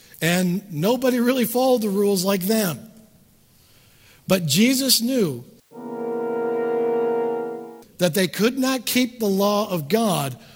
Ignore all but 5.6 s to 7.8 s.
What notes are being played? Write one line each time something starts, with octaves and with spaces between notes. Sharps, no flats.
C#3 E3 A#3 B3 A#4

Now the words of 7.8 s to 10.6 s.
that they could not keep the law of God